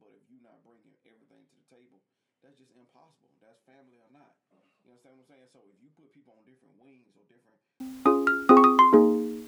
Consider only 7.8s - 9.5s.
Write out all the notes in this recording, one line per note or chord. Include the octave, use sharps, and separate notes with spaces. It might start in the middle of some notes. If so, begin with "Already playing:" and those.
Already playing: C4
C#4 F4 G#4 D#6
F6
C4 F4 G#4 D#6
C#6
D#6
C6
A#3 D#4 G#4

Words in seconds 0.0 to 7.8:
But if you're not bringing everything to the table, that's just impossible. That's family or not. You understand what I'm saying? So if you put people on different wings or different